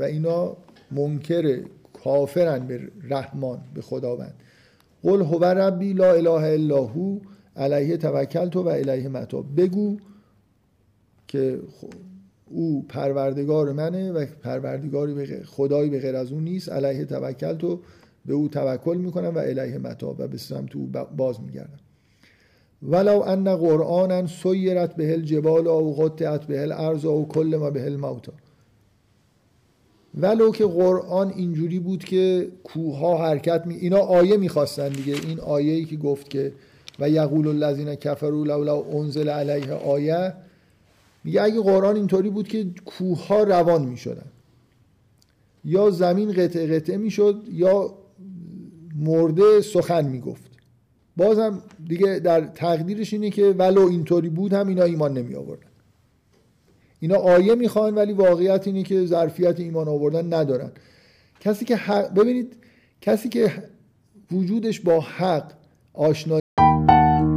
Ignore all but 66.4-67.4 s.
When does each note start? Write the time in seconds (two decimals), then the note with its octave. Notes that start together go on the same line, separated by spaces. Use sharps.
66.58 D#2 G5 B5
66.88 D#2 F#5 A5
67.19 D#3